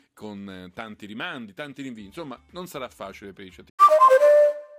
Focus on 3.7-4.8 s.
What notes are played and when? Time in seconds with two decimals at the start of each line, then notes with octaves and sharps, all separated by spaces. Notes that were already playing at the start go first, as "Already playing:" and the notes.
3.80 D6
3.90 D#5
4.00 C6
4.10 C5
4.20 D5